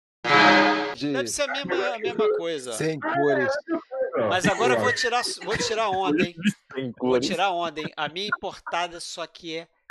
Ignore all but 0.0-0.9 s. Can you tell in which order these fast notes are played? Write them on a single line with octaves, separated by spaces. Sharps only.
A#2 C#3 G2